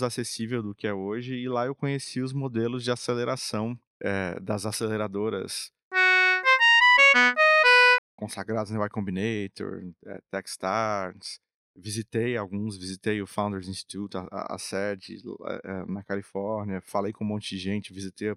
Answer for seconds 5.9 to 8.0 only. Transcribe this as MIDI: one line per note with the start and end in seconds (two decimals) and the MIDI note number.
5.94 6.36 66
6.45 6.54 72
6.60 6.78 82
6.81 6.97 83
6.98 7.11 73
7.14 7.29 59
7.38 7.60 75
7.64 7.94 71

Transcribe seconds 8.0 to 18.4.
consagradas no Y Combinator, é, Techstars, visitei alguns, visitei o Founders Institute, a, a sede é, na Califórnia, falei com um monte de gente, visitei a